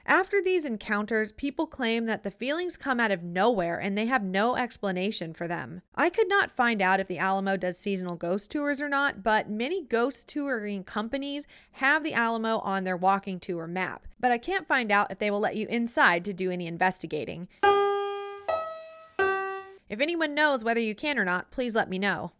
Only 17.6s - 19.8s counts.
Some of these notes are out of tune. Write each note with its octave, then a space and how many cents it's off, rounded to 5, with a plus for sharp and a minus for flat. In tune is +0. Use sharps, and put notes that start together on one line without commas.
G4 +45
E5 -40
G4 -30